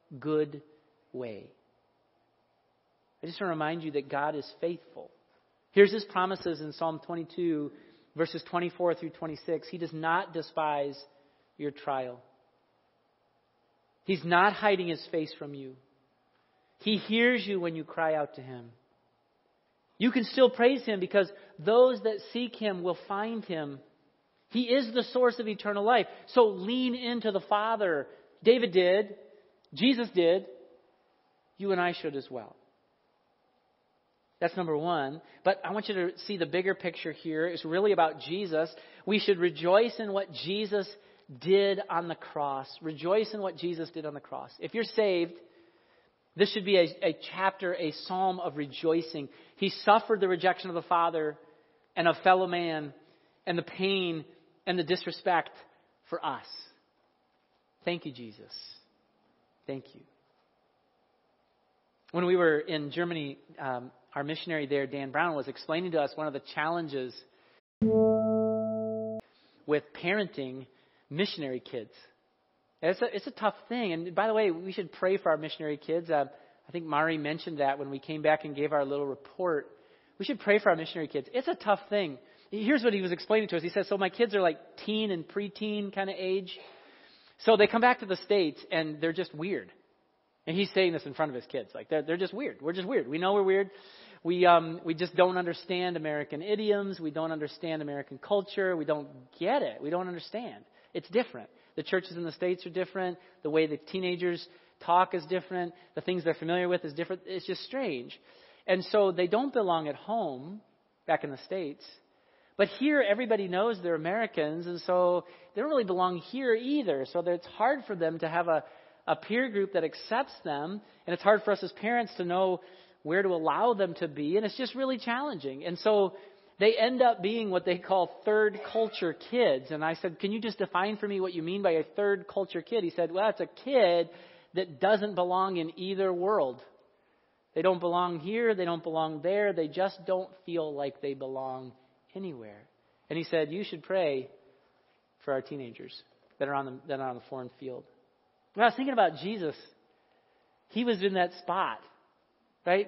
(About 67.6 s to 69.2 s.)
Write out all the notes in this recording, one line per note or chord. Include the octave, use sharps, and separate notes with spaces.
A3